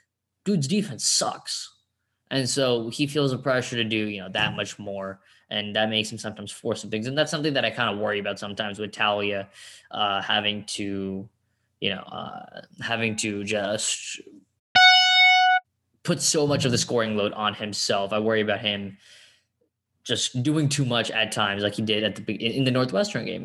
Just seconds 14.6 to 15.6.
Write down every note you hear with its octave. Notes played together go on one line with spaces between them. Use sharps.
F#5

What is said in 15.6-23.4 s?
put so much of the scoring load on himself. I worry about him just doing too much at times, like he did at the in the Northwestern game.